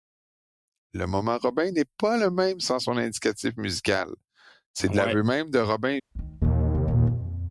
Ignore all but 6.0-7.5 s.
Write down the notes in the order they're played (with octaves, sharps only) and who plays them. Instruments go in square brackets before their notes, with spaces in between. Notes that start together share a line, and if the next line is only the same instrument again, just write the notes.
[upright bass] D2 D#3
[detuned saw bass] D#2 [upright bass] A#2 E3
[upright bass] C3 C4
E2 A#2
F2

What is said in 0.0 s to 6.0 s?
Le moment Robin n'est pas le même sans son indicatif musical. C'est de l'aveu même de Robin.